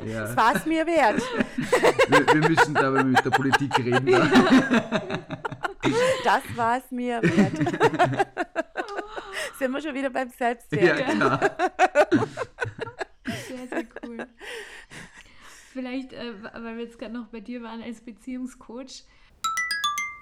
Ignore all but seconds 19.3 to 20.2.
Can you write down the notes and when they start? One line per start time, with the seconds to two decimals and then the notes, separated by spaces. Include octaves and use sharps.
19.44 E6
19.57 B6
19.71 G#6
19.84 D6
19.98 C7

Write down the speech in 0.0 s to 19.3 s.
Ja. Das war es mir wert. Wir, wir, müssen dabei mit der Politik reden. Das war es mir wert. Sind wir schon wieder beim Selbstwert. Ja, klar. Sehr, sehr cool. Vielleicht, äh, weil wir jetzt gerade noch bei dir waren als Beziehungscoach.